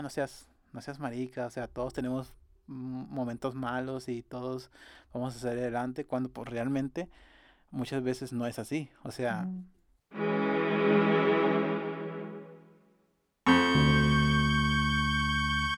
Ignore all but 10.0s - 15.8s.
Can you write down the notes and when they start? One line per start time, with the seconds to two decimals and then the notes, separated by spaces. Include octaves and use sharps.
10.14 E3 F#3 G#3 C#4
13.46 F2 C#6 G6
13.75 D2